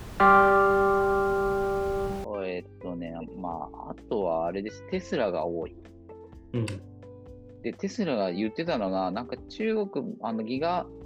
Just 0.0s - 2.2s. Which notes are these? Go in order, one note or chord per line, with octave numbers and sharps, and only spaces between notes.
G3 G4 D5 G5 C6 F6